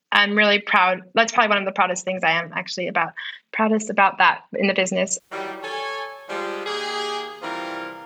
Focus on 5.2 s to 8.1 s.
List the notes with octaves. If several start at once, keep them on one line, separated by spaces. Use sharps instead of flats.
D#3 E3 F#3 G3
A4 C#5 G#5
F3 G3 G#3
D#3 A#3 G4 G#4
C3 E3 F3 G3 F4 A#4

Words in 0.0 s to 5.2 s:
I'm really proud. That's probably one of the proudest things I am actually about proudest about that in the business.